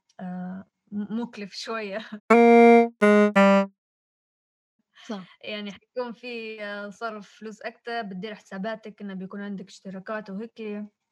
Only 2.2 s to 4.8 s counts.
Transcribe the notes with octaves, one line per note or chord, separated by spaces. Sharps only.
A3
A#3
G#3
G3